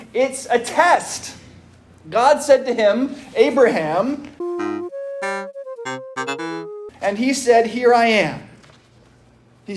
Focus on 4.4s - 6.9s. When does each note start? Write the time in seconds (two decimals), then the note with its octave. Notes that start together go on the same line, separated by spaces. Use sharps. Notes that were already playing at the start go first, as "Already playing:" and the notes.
Already playing: F4
4.59 G#2
4.91 C#5
5.22 G3
5.54 C#5
5.65 C5
5.77 A#4
5.86 C3 C5
6.17 C3 A#4
6.27 C#3
6.38 E3
6.49 G#4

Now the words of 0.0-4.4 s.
It's a test. God said to him, Abraham,